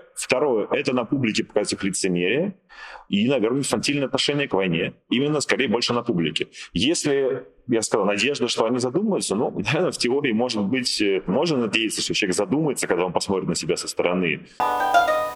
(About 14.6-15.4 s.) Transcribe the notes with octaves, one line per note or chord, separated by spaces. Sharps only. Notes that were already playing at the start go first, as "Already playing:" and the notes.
Already playing: D3 G#3 B3
G5
F5
D#5